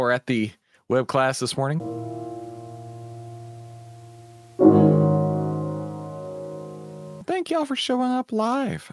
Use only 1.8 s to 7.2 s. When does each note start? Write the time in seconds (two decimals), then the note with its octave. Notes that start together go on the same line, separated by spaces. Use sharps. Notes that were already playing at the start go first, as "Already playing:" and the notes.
Already playing: A#2 E4
4.59 G#2 D#3 G#3 C#4 F#4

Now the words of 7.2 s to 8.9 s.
Thank y'all for showing up live.